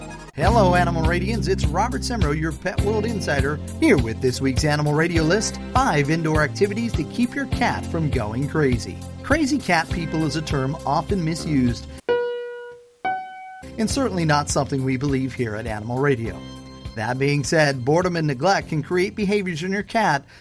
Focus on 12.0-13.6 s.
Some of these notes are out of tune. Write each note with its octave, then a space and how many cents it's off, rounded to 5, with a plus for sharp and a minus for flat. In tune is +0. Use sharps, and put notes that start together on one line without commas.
B4 -40
F#5 +30